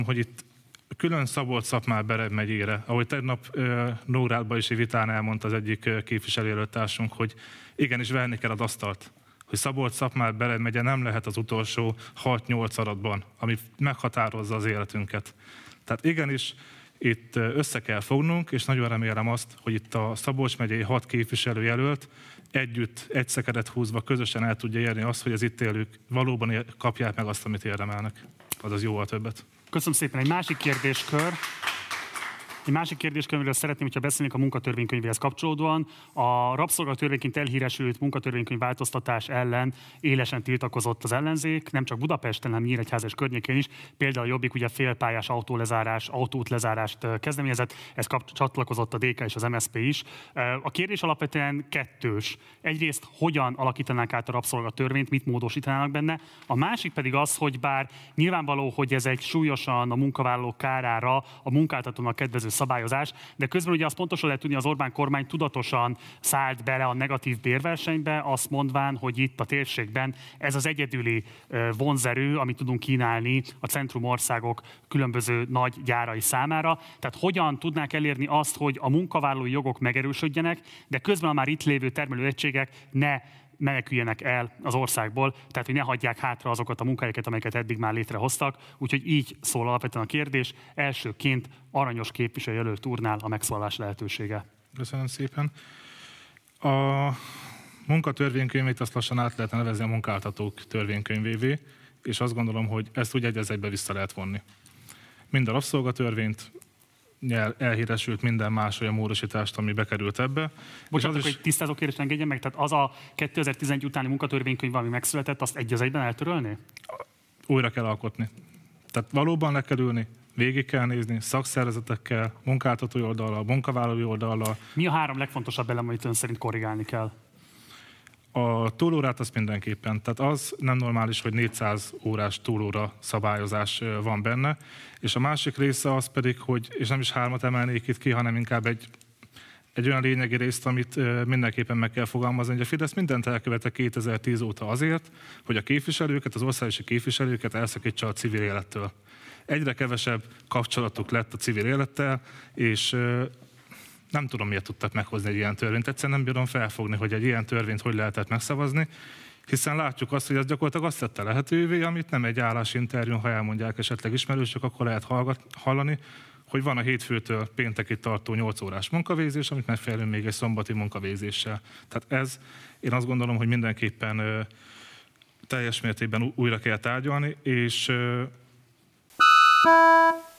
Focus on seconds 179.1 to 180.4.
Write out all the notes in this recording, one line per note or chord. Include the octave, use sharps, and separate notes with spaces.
D#6 E6 F#6
E4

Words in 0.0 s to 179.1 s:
hogy itt külön Szabolcs-Szatmár Bered megyére, ahogy tegnap Nórádban is egy vitán elmondta az egyik képviselőjelöltársunk, hogy igenis venni kell az asztalt hogy Szabolcs-Szatmár Bered megye nem lehet az utolsó 6-8 adatban, ami meghatározza az életünket. Tehát igenis itt össze kell fognunk, és nagyon remélem azt, hogy itt a Szabolcs megyei hat képviselőjelölt együtt, egy szekedet húzva közösen el tudja érni azt, hogy az itt élők valóban kapják meg azt, amit érdemelnek. Azaz jóval többet. Köszönöm szépen. Egy másik kérdéskör. Egy másik kérdés, amiről szeretném, hogyha beszélnénk a munkatörvénykönyvéhez kapcsolódóan. A rabszolgatörvényként elhíresült munkatörvénykönyv változtatás ellen élesen tiltakozott az ellenzék, nem csak Budapesten, hanem Nyíregyház és környékén is. Például a Jobbik ugye félpályás autólezárás, autót lezárást kezdeményezett, ez kap, csatlakozott a DK és az MSZP is. A kérdés alapvetően kettős. Egyrészt hogyan alakítanák át a rabszolgatörvényt, mit módosítanának benne. A másik pedig az, hogy bár nyilvánvaló, hogy ez egy súlyosan a munkavállalók kárára a munkáltatónak kedvező szabályozás, de közben ugye azt pontosan lehet tudni, az Orbán kormány tudatosan szállt bele a negatív bérversenybe, azt mondván, hogy itt a térségben ez az egyedüli vonzerő, amit tudunk kínálni a centrum országok különböző nagy gyárai számára. Tehát hogyan tudnák elérni azt, hogy a munkavállalói jogok megerősödjenek, de közben a már itt lévő termelőegységek ne meneküljenek el az országból, tehát hogy ne hagyják hátra azokat a munkahelyeket, amelyeket eddig már létrehoztak. Úgyhogy így szól alapvetően a kérdés. Elsőként aranyos képviselőjelölt úrnál a megszólalás lehetősége. Köszönöm szépen. A munkatörvénykönyvét azt lassan át lehetne nevezni a munkáltatók törvénykönyvévé, és azt gondolom, hogy ezt úgy egy egybe vissza lehet vonni. Mind a rabszolgatörvényt, elhíresült minden más olyan módosítást, ami bekerült ebbe. Bocsánat, hogy is... tisztázó kérdést engedjen meg, tehát az a 2011 utáni munkatörvénykönyv, ami megszületett, azt egy az egyben eltörölni? Újra kell alkotni. Tehát valóban le kell ülni, végig kell nézni szakszervezetekkel, munkáltatói oldallal, munkavállalói oldallal. Mi a három legfontosabb elem, amit ön szerint korrigálni kell? A túlórát az mindenképpen, tehát az nem normális, hogy 400 órás túlóra szabályozás van benne, és a másik része az pedig, hogy, és nem is hármat emelnék itt ki, hanem inkább egy egy olyan lényegi részt, amit mindenképpen meg kell fogalmazni, hogy a Fidesz mindent elkövette 2010 óta azért, hogy a képviselőket, az országosi képviselőket elszakítsa a civil élettől. Egyre kevesebb kapcsolatuk lett a civil élettel, és nem tudom, miért tudtak meghozni egy ilyen törvényt. Egyszerűen nem bírom felfogni, hogy egy ilyen törvényt hogy lehetett megszavazni, hiszen látjuk azt, hogy ez gyakorlatilag azt tette lehetővé, amit nem egy állásinterjún, ha elmondják esetleg ismerősök, akkor lehet hallgat, hallani, hogy van a hétfőtől péntekig tartó 8 órás munkavégzés, amit megfelelő még egy szombati munkavégzéssel. Tehát ez, én azt gondolom, hogy mindenképpen ö, teljes mértékben újra kell tárgyalni, és ö,